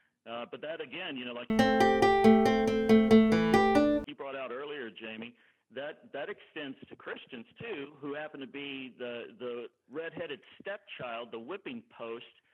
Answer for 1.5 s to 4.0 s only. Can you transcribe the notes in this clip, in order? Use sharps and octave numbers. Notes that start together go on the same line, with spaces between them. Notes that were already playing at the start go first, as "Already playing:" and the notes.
Already playing: A3
C4
G4
G4
A3
C4
C4
A3
A3
E3
G4
D4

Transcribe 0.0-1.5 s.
Uh, but that again, you know, like